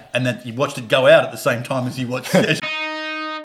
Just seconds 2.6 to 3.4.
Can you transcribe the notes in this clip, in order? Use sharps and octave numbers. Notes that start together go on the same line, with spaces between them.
D#4